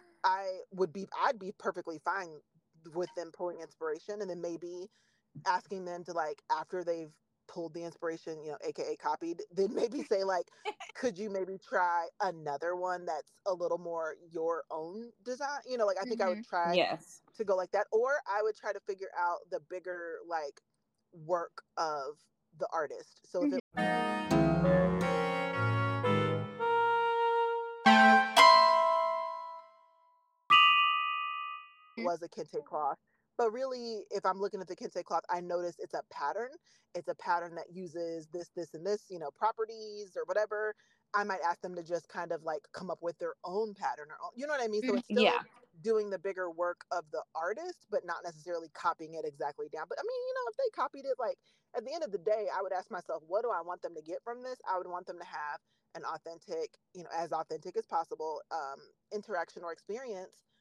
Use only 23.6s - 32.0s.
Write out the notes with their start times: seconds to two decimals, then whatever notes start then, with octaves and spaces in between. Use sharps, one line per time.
23.77 F3 G#3 A#3 D#4 F#5 A6
24.31 C#2 D#3 F3 G#3 C4 E4 E5 F5
24.64 F#2 C#5 A6
25.01 C4 C#4 A#4 C5
25.52 F#2 A2 C#4
26.03 A2 D#3 G#3 F4 G4 A4 B4
26.61 A#4
27.86 A3 C5 G5
28.37 E5 B5 C6
30.50 D6 D#6 B6 D#7 F7 F#7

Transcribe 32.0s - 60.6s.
it was a kente cloth, but really if i'm looking at the kente cloth i notice it's a pattern it's a pattern that uses this this and this you know properties or whatever I might ask them to just kind of like come up with their own pattern or you know what I mean? So mm, it's still yeah. doing the bigger work of the artist, but not necessarily copying it exactly down. But I mean, you know, if they copied it, like at the end of the day, I would ask myself, what do I want them to get from this? I would want them to have an authentic, you know, as authentic as possible um, interaction or experience